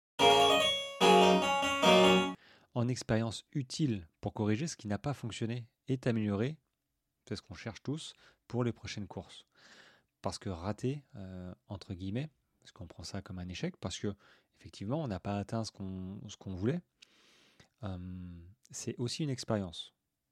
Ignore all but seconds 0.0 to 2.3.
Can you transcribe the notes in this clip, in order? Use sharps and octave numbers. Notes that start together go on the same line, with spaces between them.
C#3 A#3 A#4
A#4
C#5
D#5
C#5
C#3 F#3 A#3 G#4
D#4
C#4
C#4
A#2 F#3 A#3 D#4
C#4